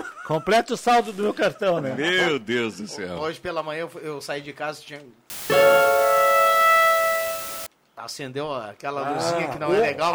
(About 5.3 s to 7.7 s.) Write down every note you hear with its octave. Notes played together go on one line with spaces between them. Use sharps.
A4 C#5 F5
E5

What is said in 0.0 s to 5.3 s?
Completa o saldo do meu cartão, né? Meu Deus do céu. Hoje pela manhã eu, eu saí de casa tinha